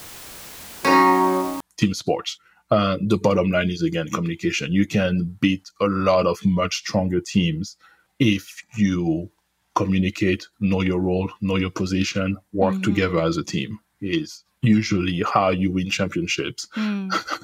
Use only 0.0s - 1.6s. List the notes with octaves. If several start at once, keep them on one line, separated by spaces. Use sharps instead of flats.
F#3 C#4 D#4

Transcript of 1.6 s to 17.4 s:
team sports. Uh, the bottom line is again communication. You can beat a lot of much stronger teams if you communicate, know your role, know your position, work mm-hmm. together as a team is usually how you win championships, mm.